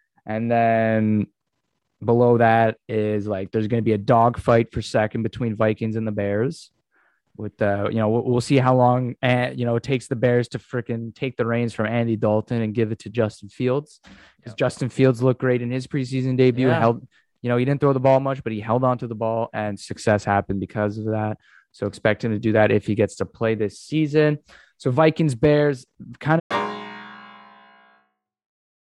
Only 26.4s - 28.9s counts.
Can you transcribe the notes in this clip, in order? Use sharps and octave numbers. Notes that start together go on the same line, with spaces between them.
B1 G#3 D5 A#5 C6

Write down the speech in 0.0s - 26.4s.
And then below that is like there's going to be a dog fight for second between Vikings and the Bears. With the, you know, we'll, we'll see how long, uh, you know, it takes the Bears to freaking take the reins from Andy Dalton and give it to Justin Fields because Yeah. Justin Fields looked great in his preseason debut. Yeah. Held, you know, he didn't throw the ball much, but he held on to the ball and success happened because of that. So expect him to do that if he gets to play this season. So Vikings, Bears, kind